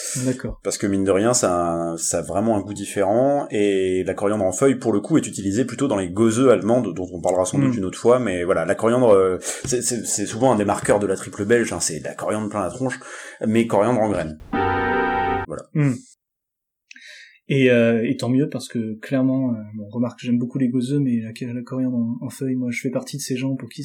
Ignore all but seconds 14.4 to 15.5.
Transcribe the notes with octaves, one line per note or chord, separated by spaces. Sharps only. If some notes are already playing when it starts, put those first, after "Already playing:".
F#2 B3 G4 A4 A#4 G5